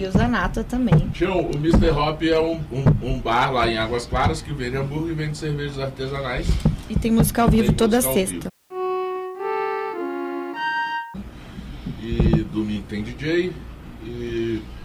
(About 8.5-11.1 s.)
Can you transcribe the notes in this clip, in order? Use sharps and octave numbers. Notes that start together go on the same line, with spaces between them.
F#4
G4 A4
C#4 F4
A#5 G6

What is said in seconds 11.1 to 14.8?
vivo. E domingo tem DJ. E